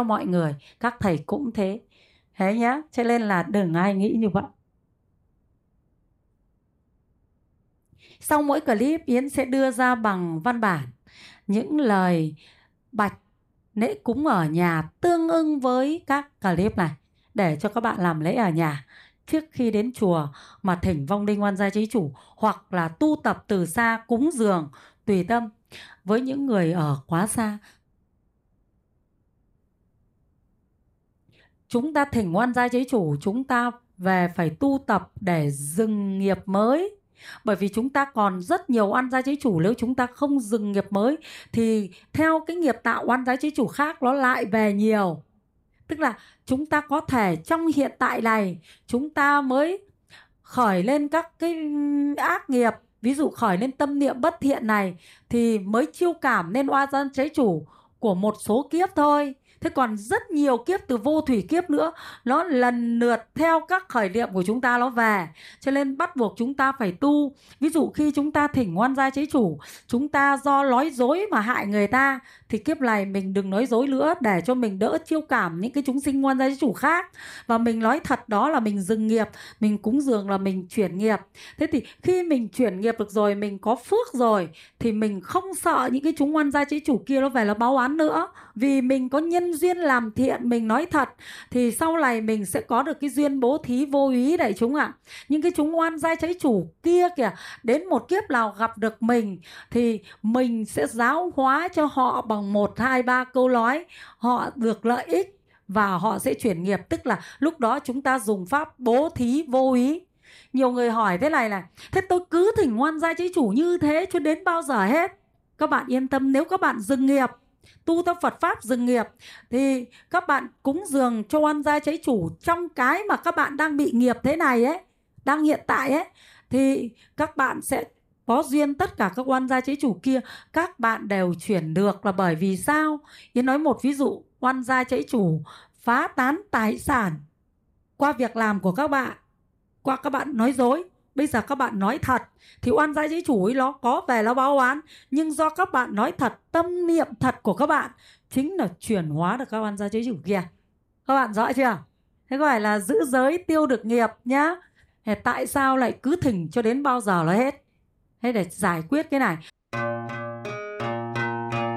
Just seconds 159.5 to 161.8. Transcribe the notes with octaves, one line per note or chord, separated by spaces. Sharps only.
A#2
A#2
G#3
A#2
A#2
A#2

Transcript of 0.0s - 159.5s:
mọi người. Các thầy cũng thế. Thế nhá, cho nên là đừng ai nghĩ như vậy. Sau mỗi clip, yến sẽ đưa ra bằng văn bản. Những lời bạch lễ cúng ở nhà tương ưng với các clip này. Để cho các bạn làm lễ ở nhà. Trước khi đến chùa mà thỉnh vong linh oan gia trí chủ hoặc là tu tập từ xa cúng dường, tùy tâm với những người ở quá xa. Chúng ta thỉnh oan gia chế chủ, chúng ta về phải tu tập để dừng nghiệp mới. Bởi vì chúng ta còn rất nhiều oan gia chế chủ, nếu chúng ta không dừng nghiệp mới thì theo cái nghiệp tạo oan gia chế chủ khác nó lại về nhiều. Tức là chúng ta có thể trong hiện tại này, chúng ta mới khởi lên các cái ác nghiệp ví dụ khởi lên tâm niệm bất thiện này thì mới chiêu cảm nên oan dân chế chủ của một số kiếp thôi thế còn rất nhiều kiếp từ vô thủy kiếp nữa, nó lần lượt theo các khởi niệm của chúng ta nó về. Cho nên bắt buộc chúng ta phải tu. Ví dụ khi chúng ta thỉnh ngoan gia chế chủ, chúng ta do nói dối mà hại người ta, thì kiếp này mình đừng nói dối nữa, để cho mình đỡ chiêu cảm những cái chúng sinh ngoan gia chế chủ khác. Và mình nói thật đó là mình dừng nghiệp, mình cúng dường là mình chuyển nghiệp. Thế thì khi mình chuyển nghiệp được rồi, mình có phước rồi, thì mình không sợ những cái chúng ngoan gia chế chủ kia nó về là báo án nữa. Vì mình có nhân duyên làm thiện, mình nói thật, thì sau này mình sẽ có được cái duyên bố thí vô ý đại chúng ạ. À. những cái chúng oan gia cháy chủ kia kìa, đến một kiếp nào gặp được mình, thì mình sẽ giáo hóa cho họ bằng một, hai, ba câu nói. Họ được lợi ích và họ sẽ chuyển nghiệp. Tức là lúc đó chúng ta dùng pháp bố thí vô ý. Nhiều người hỏi thế này là, thế tôi cứ thỉnh ngoan gia chế chủ như thế cho đến bao giờ hết? Các bạn yên tâm, nếu các bạn dừng nghiệp tu theo Phật pháp dừng nghiệp, thì các bạn cúng dường cho oan gia cháy chủ trong cái mà các bạn đang bị nghiệp thế này ấy, đang hiện tại ấy, thì các bạn sẽ có duyên tất cả các oan gia chế chủ kia. Các bạn đều chuyển được là bởi vì sao? Yến nói một ví dụ, oan gia chế chủ phá tán tài sản qua việc làm của các bạn, qua các bạn nói dối bây giờ các bạn nói thật, thì oan gia chế chủ ấy nó có về nó báo oán, nhưng do các bạn nói thật, tâm niệm thật của các bạn, chính là chuyển hóa được các oan gia chế chủ kia các bạn rõ chưa? Thế gọi là giữ giới tiêu được nghiệp nhá? Thế tại sao lại cứ thỉnh cho đến bao giờ là hết? Thế để giải quyết cái này.